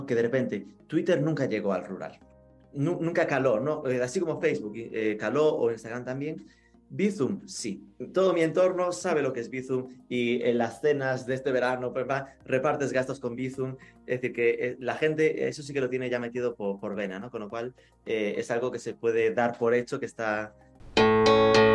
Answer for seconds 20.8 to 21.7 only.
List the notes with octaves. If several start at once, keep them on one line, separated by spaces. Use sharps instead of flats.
A2
C#4
A2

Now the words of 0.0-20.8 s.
Que de repente Twitter nunca llegó al rural. Nunca caló, ¿no? Eh, así como Facebook eh, caló o Instagram también. Bizum, sí. Todo mi entorno sabe lo que es Bizum y en las cenas de este verano repartes gastos con Bizum. Es decir, que eh, la gente eso sí que lo tiene ya metido por, por vena, ¿no? Con lo cual es algo que se puede dar por hecho que está,